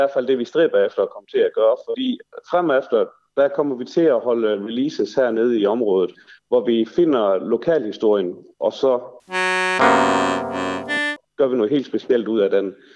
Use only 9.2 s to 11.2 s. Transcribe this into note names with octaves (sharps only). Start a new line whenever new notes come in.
F#3
F#2 C3 A#3 B3
F#2
D4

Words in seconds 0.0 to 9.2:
hvert fald det, vi stræber efter at komme til at gøre, fordi frem efter, der kommer vi til at holde releases hernede i området, hvor vi finder lokalhistorien, og så